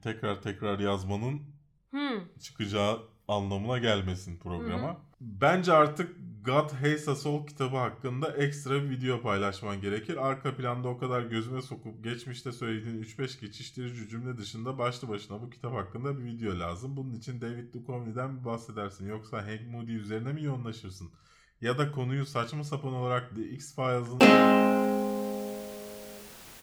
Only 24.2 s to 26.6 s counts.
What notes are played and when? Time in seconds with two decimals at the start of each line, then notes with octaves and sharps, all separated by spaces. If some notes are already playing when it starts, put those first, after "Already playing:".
24.21 G#3 C4